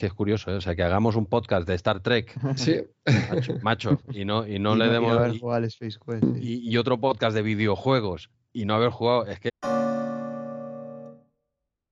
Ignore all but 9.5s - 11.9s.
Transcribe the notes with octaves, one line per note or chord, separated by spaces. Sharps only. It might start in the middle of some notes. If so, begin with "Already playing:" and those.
A#2 D3 A#3 C#4 D4 F4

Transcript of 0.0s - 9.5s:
es curioso, ¿eh? o sea, que hagamos un podcast de Star Trek, sí. macho, y no, y no le demos... Y, y, otro podcast de videojuegos y no haber jugado, es que